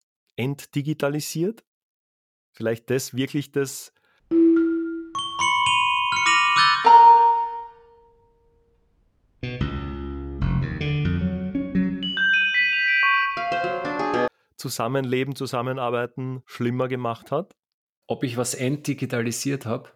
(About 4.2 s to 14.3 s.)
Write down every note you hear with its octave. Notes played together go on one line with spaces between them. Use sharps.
E4
F6
C#6 G7
B5 C6 C#7 F#7
D#7 F7 G7
F6 C#7
D6 F6 A#6 D#7 F7 F#7
D6 E6 F#6 G6 A6 G7
A#4 A#5
B2
C#2
F1
D#2
D3
F2
F#3
C#4
F#3
F#7
G6
D#7
B6
F7
D7
C#6
F5
C5
F#3
D4
G#4
B2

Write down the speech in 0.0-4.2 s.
entdigitalisiert? Vielleicht das wirklich das